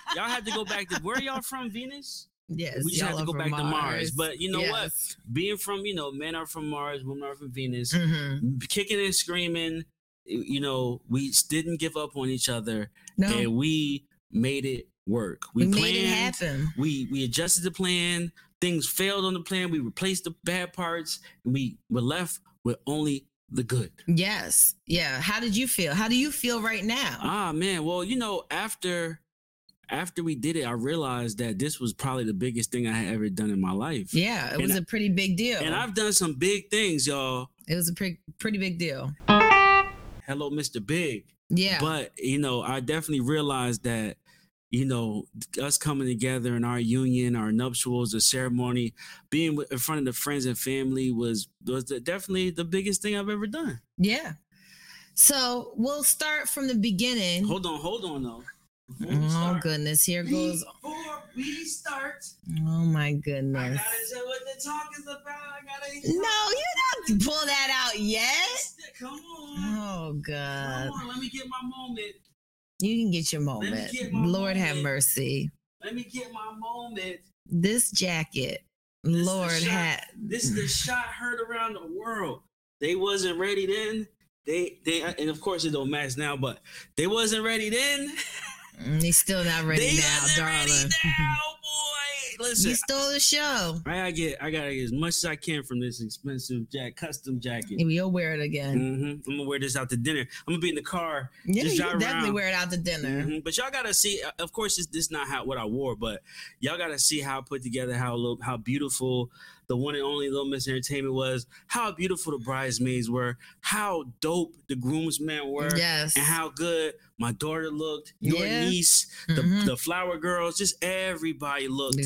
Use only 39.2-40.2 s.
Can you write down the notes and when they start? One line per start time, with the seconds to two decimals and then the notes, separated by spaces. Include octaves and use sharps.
39.30 G#3
39.40 A4
39.51 G4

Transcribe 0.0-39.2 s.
Y'all had to go back to where y'all from, Venus? yes, we just have to go back to Mars. But you know Yes. what? Being from, you know, men are from Mars, women are from Venus. Mhm. Kicking and screaming, you know, we didn't give up on each other, No, and we made it work. we, We, made it happen. we we adjusted the plan things failed on the plan we replaced the bad parts and we were left with only the good Yes, yeah. How did you feel? How do you feel right now? ah man well you know after after we did it i realized that this was probably the biggest thing i had ever done in my life yeah, it and was I- a pretty big deal. and i've done some big things y'all it was a pretty pretty big deal.